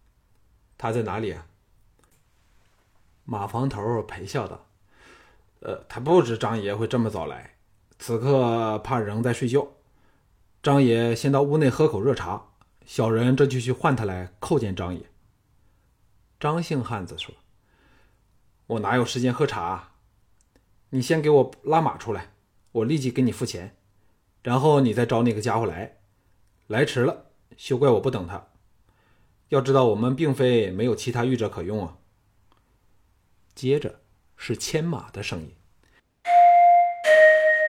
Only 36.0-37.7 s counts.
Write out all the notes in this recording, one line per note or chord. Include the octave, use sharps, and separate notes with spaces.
F5
D#5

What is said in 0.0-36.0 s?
：“他在哪里啊？”马房头陪笑道：“呃，他不知张爷会这么早来，此刻怕仍在睡觉。张爷先到屋内喝口热茶，小人这就去唤他来叩见张爷。”张姓汉子说。我哪有时间喝茶？你先给我拉马出来，我立即给你付钱，然后你再招那个家伙来。来迟了，休怪我不等他。要知道，我们并非没有其他御者可用啊。接着是牵马的声音，